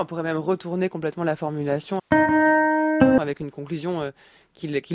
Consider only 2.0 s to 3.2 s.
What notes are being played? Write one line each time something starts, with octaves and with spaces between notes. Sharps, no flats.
D#4
D#4
C4